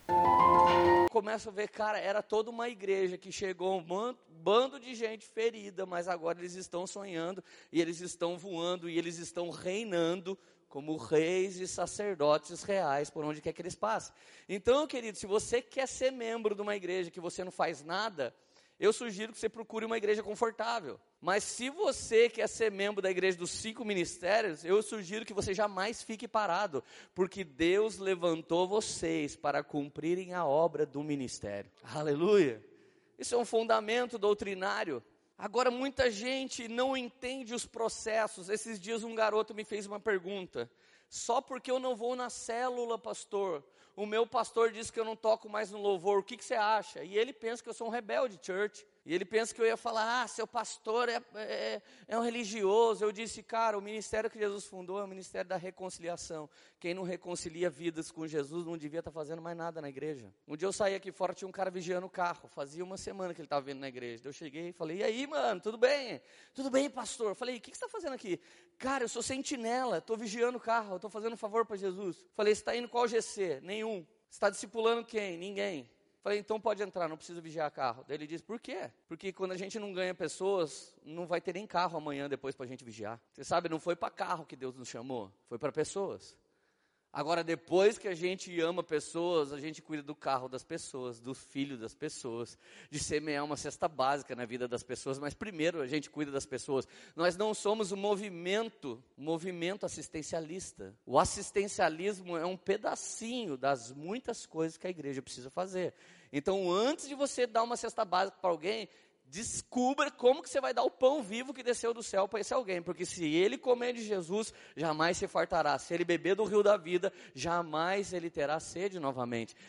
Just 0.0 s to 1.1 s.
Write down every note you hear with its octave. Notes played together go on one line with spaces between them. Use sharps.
F3 A5
C4 B5
F3 C6
F4 A5
G#3 A#5
F4 A#5